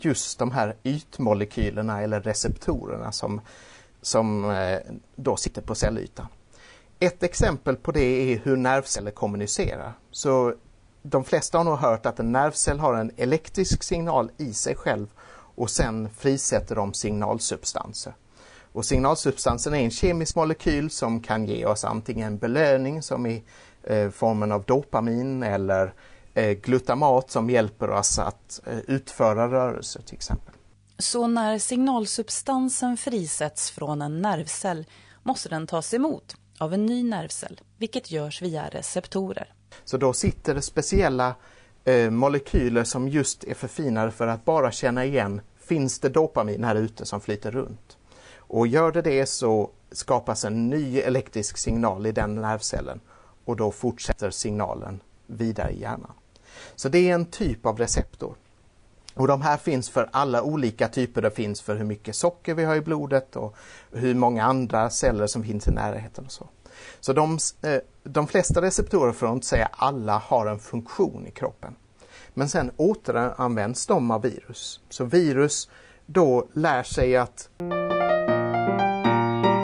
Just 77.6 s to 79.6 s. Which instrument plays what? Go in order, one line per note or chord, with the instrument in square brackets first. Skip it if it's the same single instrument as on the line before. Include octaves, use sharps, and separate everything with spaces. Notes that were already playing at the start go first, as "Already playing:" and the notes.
Already playing: [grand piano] F3
D5
F3 D5
F5
D#5
A#2 D#5
F5
G3
G5
A#2 A#5
G3 A#5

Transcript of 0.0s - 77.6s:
just de här ytmolekylerna eller receptorerna som, som eh, då sitter på cellytan. Ett exempel på det är hur nervceller kommunicerar. Så de flesta har nog hört att en nervcell har en elektrisk signal i sig själv och sen frisätter de signalsubstanser. Och signalsubstansen är en kemisk molekyl som kan ge oss antingen belöning som i eh, formen av dopamin eller eh, glutamat som hjälper oss att eh, utföra rörelser till exempel. Så när signalsubstansen frisätts från en nervcell måste den tas emot av en ny nervcell, vilket görs via receptorer. Så då sitter det speciella eh, molekyler som just är förfinade för att bara känna igen, finns det dopamin här ute som flyter runt? Och gör det det så skapas en ny elektrisk signal i den nervcellen och då fortsätter signalen vidare i hjärnan. Så det är en typ av receptor. Och de här finns för alla olika typer. Det finns för hur mycket socker vi har i blodet och hur många andra celler som finns i närheten. och Så Så de, eh, de flesta receptorer, för att inte säga alla, har en funktion i kroppen. Men sen återanvänds de av virus. Så virus då lär sig att